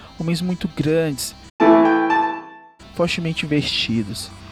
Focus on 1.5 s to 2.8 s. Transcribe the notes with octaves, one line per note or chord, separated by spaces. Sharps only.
E3 A3 E4 A5
G5
A5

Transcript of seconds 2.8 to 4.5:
fortemente vestidos.